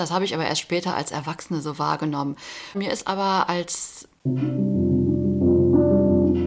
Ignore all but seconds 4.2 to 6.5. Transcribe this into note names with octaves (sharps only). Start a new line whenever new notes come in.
C3
D4
G3
F2
C3
D4
G3
F2
C3
D4
G3
F2
D4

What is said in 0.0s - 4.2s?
Das habe ich aber erst später als Erwachsene so wahrgenommen. Mir ist aber als